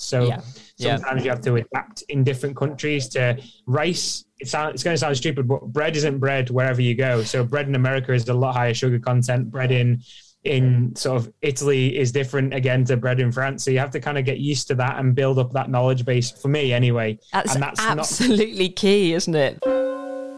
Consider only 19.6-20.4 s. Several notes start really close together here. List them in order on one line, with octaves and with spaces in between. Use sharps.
C5 C#4 F#5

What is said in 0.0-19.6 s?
So. Yeah Sometimes yeah. you have to adapt in different countries to rice. It sounds, it's going to sound stupid, but bread isn't bread wherever you go. So bread in America is a lot higher sugar content. Bread in in sort of Italy is different again to bread in France. So you have to kind of get used to that and build up that knowledge base for me anyway. That's, and that's absolutely not, key, isn't it?